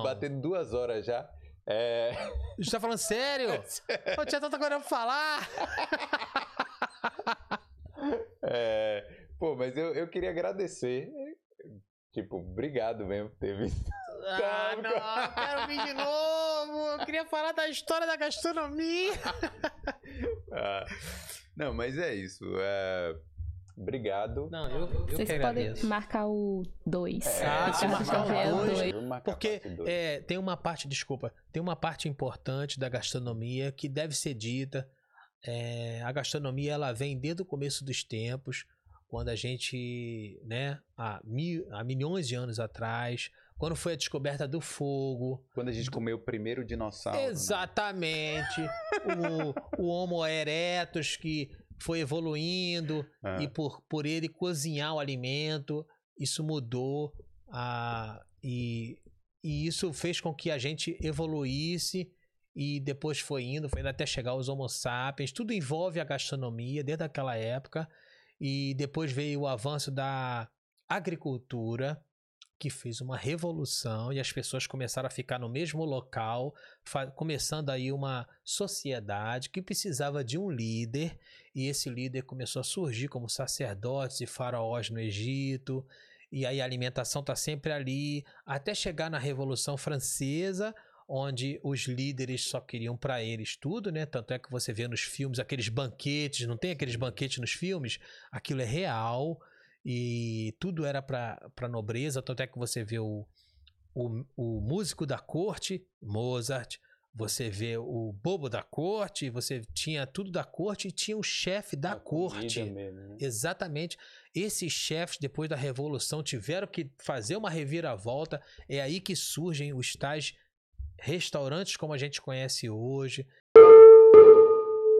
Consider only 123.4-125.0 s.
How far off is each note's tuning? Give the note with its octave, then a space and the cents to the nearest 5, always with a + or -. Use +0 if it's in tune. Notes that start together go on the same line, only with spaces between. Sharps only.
A4 +20
A4 -15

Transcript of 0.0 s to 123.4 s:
batendo duas horas já. É. A gente tá falando sério? Eu tinha tanta coisa pra falar. é... Pô, mas eu, eu queria agradecer. Tipo, obrigado mesmo por ter visto. Ah, não, eu quero vir de novo. Eu queria falar da história da gastronomia. Ah, Não, mas é isso. é, Obrigado. Não, eu, eu Vocês que podem marcar o 2. Ah, se marcar o dois, Vamos marcar a Porque parte dois. é, tem uma parte, desculpa, tem uma parte importante da gastronomia que deve ser dita. É, a gastronomia ela vem desde o começo dos tempos, quando a gente, né, há, mil, há milhões de anos atrás, quando foi a descoberta do fogo, Quando a gente comeu o primeiro dinossauro. né? O, o Homo erectus que foi evoluindo Ah. e por, por ele cozinhar o alimento, isso mudou a, e, e isso fez com que a gente evoluísse e depois foi indo, foi indo até chegar aos Homo sapiens. Tudo envolve a gastronomia desde aquela época e depois veio o avanço da agricultura que fez uma revolução e as pessoas começaram a ficar no mesmo local, começando aí uma sociedade que precisava de um líder e esse líder começou a surgir como sacerdotes e faraós no Egito. E aí a alimentação está sempre ali, até chegar na Revolução Francesa, onde os líderes só queriam para eles tudo, né? Tanto é que você vê nos filmes aqueles banquetes, não tem aqueles banquetes nos filmes? Aquilo é real e tudo era para nobreza. Tanto é que você vê o, o, o músico da corte, Mozart, você vê o bobo da corte, você tinha tudo da corte e tinha o chefe da A corte. mesmo, né? Exatamente. Esses chefes, depois da Revolução, tiveram que fazer uma reviravolta. É aí que surgem os tais restaurantes como a gente conhece hoje.